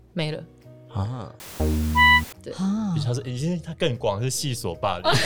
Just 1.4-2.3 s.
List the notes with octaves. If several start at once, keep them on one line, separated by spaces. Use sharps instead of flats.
D#2
B5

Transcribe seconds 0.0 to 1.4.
没了啊。